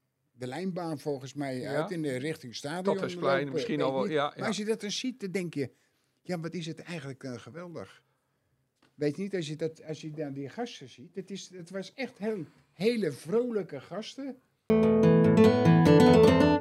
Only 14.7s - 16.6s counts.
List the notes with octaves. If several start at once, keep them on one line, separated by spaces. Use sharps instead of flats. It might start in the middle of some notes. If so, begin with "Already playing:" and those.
Already playing: E2 A3
B2
E3
A2
A3
A2 B3
E3
D3 D4
B3
E2
A3
D4
E2 C4
D4